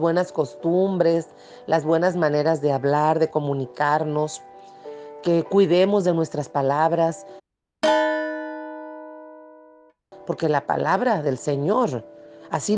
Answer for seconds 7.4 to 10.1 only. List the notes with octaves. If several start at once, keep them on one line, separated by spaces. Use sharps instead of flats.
D#4 B4 A5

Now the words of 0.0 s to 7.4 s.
buenas costumbres, las buenas maneras de hablar, de comunicarnos, que cuidemos de nuestras palabras,